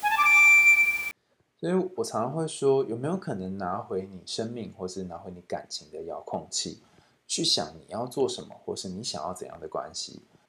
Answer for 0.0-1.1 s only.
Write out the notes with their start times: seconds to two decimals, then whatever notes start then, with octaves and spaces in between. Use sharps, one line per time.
0.03 G#5
0.10 A5
0.18 D6
0.25 D7